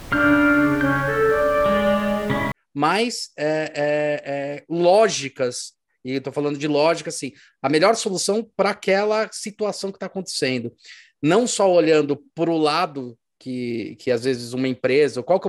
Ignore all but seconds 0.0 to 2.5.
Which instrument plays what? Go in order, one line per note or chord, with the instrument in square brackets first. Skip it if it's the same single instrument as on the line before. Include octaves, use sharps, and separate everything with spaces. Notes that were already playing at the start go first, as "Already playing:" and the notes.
[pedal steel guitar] C#3 F6 G6 [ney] D4
[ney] C#4 [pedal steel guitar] G6
[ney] A4
D5
[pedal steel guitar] G#3
C#3 C#4 E4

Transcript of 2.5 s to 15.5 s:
mais é, é, é, lógicas. E estou falando de lógica, assim, a melhor solução para aquela situação que está acontecendo. Não só olhando para o lado que, que às vezes uma empresa, qual que é